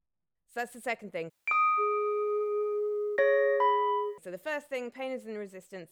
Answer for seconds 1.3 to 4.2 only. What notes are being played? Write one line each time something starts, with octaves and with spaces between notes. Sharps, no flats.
D#6 D7
G#4
G#4 C#5 A#6
B5